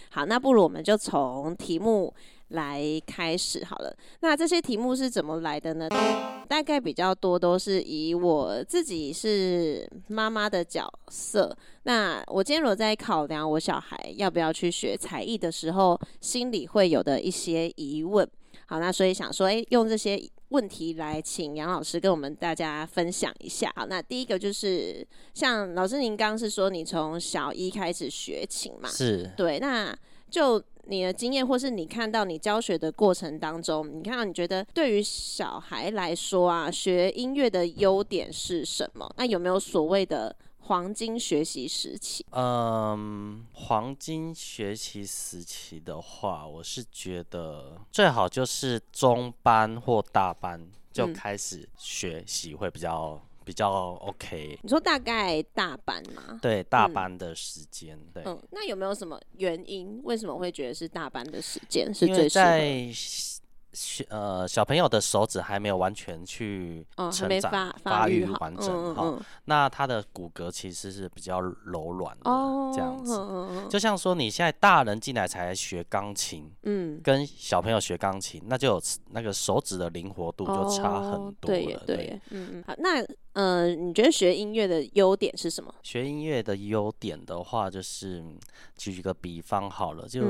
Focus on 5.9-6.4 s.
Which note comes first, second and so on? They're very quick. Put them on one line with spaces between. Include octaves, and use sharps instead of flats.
G#3 C4 A3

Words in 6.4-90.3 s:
大概比较多都是以我自己是妈妈的角色，那我今天如果在考量我小孩要不要去学才艺的时候，心里会有的一些疑问。好，那所以想说，诶，用这些问题来请杨老师跟我们大家分享一下。好，那第一个就是像老师您刚刚是说你从小一开始学琴嘛？是，对，那就。你的经验，或是你看到你教学的过程当中，你看到你觉得对于小孩来说啊，学音乐的优点是什么？那有没有所谓的黄金学习时期？嗯，黄金学习时期的话，我是觉得最好就是中班或大班就开始学习会比较。比较 OK，你说大概大班吗？对，大班的时间，嗯、对。嗯，那有没有什么原因？为什么会觉得是大班的时间是最在呃，小朋友的手指还没有完全去成长、发发育完整哈，那他的骨骼其实是比较柔软的，这样子。嗯、就像说你现在大人进来才学钢琴，嗯，跟小朋友学钢琴，那就有那个手指的灵活度就差很多了。对，嗯嗯。好，那呃，你觉得学音乐的优点是什么？学音乐的优点的话，就是举一个比方好了，就